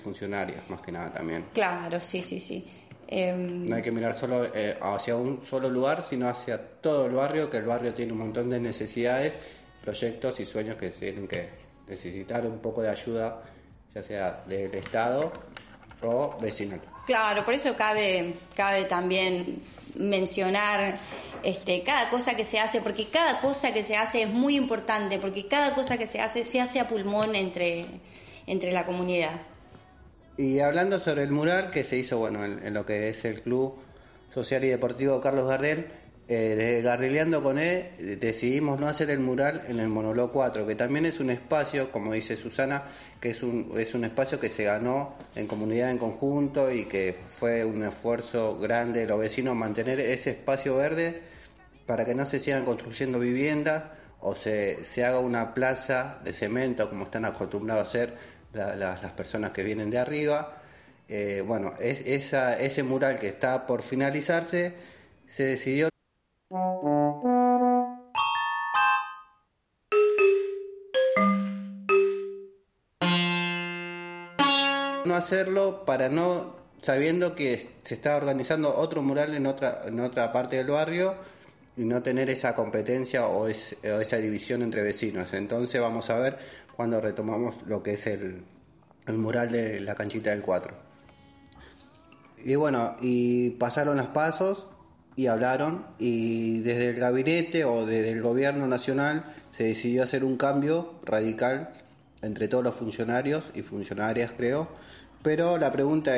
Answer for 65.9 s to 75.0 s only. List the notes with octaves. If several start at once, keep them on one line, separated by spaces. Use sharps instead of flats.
F#3
D3
B3
B3
A5 A#5 C#6 D#6
A6
G#5 C6 D#6 G6 E7 G7
G#4
G4
C5
G3
G4
F3
C#4